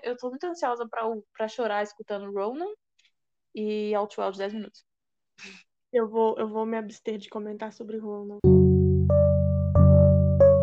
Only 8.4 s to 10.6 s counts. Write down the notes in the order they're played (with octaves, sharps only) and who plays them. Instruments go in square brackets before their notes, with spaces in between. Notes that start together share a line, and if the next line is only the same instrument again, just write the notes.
[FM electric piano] F2 C#3 F#3 F#4
D5
F2 C#3 F#3 D5
C#5